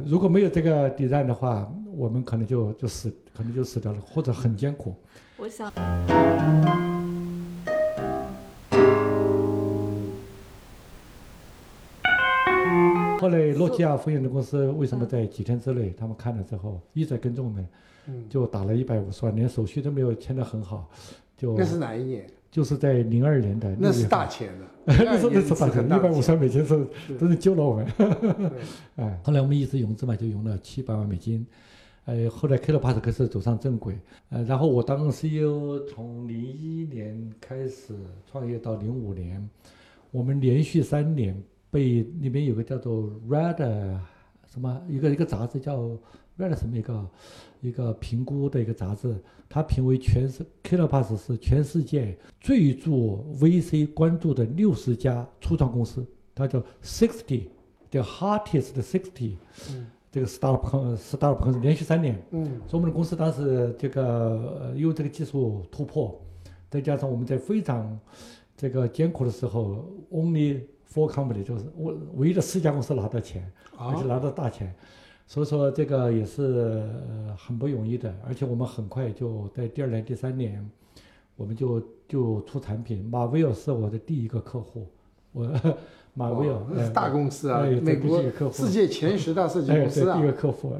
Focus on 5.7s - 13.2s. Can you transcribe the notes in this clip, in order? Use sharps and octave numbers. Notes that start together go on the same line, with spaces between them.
F2
G2 C#3 E3 A#5
D#3
F3 C6
D#5
C2
G#2 C3 G3 G#3
F#5
C5
F#4
F3
G#4